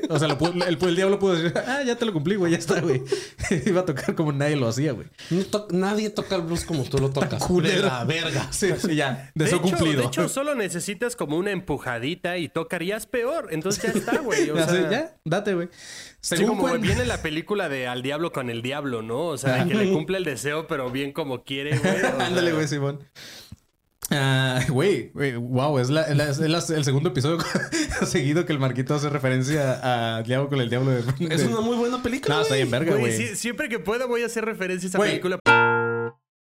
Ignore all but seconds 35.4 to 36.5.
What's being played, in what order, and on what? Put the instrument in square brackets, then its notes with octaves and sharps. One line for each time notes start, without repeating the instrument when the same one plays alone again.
[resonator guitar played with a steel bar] A#2 A#4 A5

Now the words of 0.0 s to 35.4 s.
O sea, lo pudo- el, el diablo pudo decir, ah, ya te lo cumplí, güey, ya está, güey. Iba a tocar como nadie lo hacía, güey. No to- nadie toca el blues como tú lo tocas. De la verga. Sí, sí, ya, De hecho, cumplido. de hecho, solo necesitas como una empujadita y tocarías peor. Entonces ya está, güey. O Ya, sea, sí, ya, date, güey. Sí, como viene la película de Al Diablo con el Diablo, ¿no? O sea, de que le cumple el deseo, pero bien como quiere, güey. Ándale, güey, Simón. Ah, güey, güey, wow, es, la- la- es la- el segundo episodio seguido que el Marquito hace referencia a Diablo con el Diablo. De, Es una muy buena película. No, está bien verga, Güey, sí, siempre que pueda voy a hacer referencia a esa Güey, película.